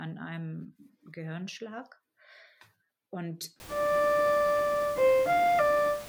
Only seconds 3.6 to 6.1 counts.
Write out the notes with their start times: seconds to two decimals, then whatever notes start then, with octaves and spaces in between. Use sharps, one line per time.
3.74 D5
4.98 C5
5.28 F5
5.59 D5